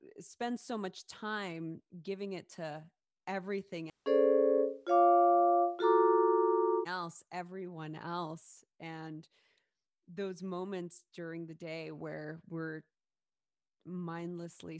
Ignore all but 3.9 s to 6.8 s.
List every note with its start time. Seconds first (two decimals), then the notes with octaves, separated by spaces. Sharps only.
4.06 C#4 G#4 A4 C5 D5
4.87 F4 C#5 F5 D6
5.79 F4 F#4 A4 A#5 D6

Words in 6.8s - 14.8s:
else everyone else and those moments during the day where we're mindlessly